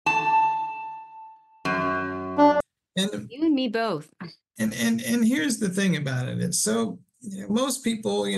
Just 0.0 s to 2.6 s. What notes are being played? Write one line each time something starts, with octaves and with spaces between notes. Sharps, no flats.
A5
F#2
D4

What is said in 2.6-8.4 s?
And you and me both. And and and here's the thing about it: it's so you know, most people, you